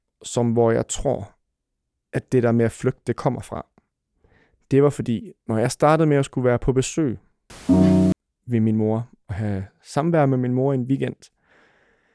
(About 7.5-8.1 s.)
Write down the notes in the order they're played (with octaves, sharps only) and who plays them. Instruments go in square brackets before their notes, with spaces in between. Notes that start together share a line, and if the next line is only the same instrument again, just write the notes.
[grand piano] F#2 D#3 F#3